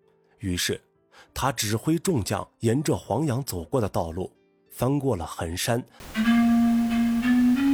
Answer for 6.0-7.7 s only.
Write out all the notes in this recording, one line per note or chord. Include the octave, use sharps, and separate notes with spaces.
A3
A#3
A#3
B3
C#4